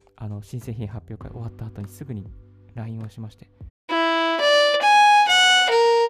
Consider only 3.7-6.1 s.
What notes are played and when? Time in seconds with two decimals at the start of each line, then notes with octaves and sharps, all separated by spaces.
3.89 E4
4.40 D5
4.82 G#5
5.28 F#5
5.70 A#4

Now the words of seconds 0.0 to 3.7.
あの新製品発表会終わった後にすぐに LINE をしまして、